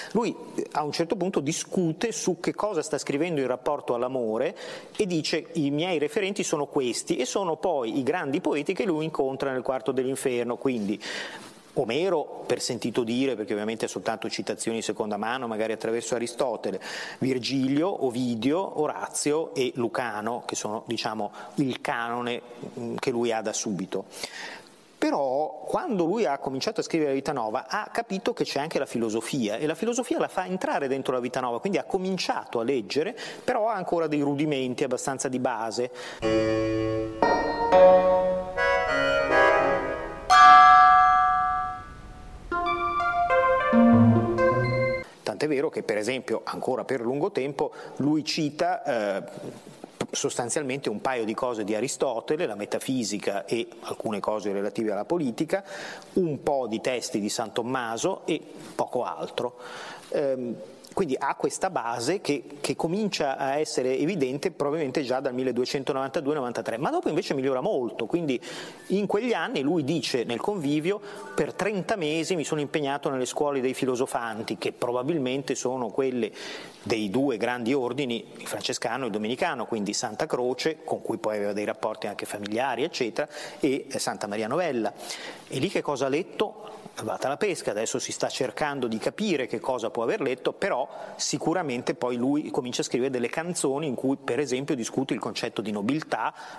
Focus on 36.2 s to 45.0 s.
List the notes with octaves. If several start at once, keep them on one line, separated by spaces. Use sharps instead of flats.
A2
A#4
F#3
B4 C#5 E5 F#5
C#3 A#4 D#5 F#6
E4 G4 G#4 B4 C#5 D#5
C#3 F#3
F#5 D6 E6 F#6 G#6
F4
D6
F5
C5
D5
A#3
A2
F4
C5
B2
C7